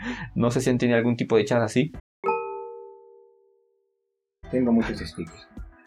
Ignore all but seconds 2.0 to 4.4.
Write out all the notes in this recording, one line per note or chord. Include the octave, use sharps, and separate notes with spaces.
G4 A#4 A5